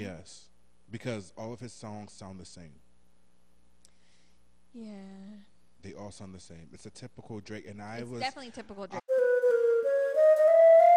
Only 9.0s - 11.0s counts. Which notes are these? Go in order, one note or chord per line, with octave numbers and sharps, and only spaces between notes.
C5
B4
B4
A#4
C#5
D#5
D#5
E5
F5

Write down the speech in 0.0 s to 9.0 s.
Yes, because all of his songs sound the same. Yeah. They all sound the same. It's a typical Drake, and I it's was definitely typical Drake.